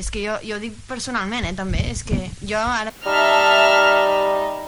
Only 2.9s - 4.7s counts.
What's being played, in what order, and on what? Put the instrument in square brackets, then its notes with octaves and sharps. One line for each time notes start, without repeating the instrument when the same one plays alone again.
[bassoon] G3 [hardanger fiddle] D#4 [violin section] E5 A5 F6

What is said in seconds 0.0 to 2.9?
És que jo, jo ho dic personalment, eh, també. És que jo ara